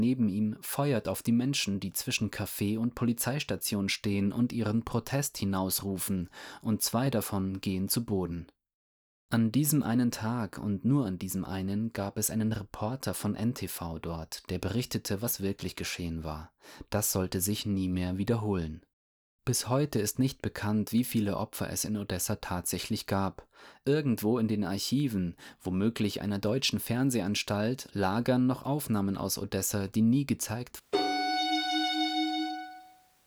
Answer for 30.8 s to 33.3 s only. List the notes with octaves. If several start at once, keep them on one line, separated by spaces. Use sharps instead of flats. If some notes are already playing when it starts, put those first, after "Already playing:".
D4 D#4 G4 F#5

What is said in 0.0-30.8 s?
neben ihm, feuert auf die Menschen, die zwischen Café und Polizeistation stehen und ihren Protest hinausrufen, und zwei davon gehen zu Boden. An diesem einen Tag und nur an diesem einen gab es einen Reporter von NTV dort, der berichtete, was wirklich geschehen war. Das sollte sich nie mehr wiederholen. Bis heute ist nicht bekannt, wie viele Opfer es in Odessa tatsächlich gab. Irgendwo in den Archiven, womöglich einer deutschen Fernsehanstalt, lagern noch Aufnahmen aus Odessa, die nie gezeigt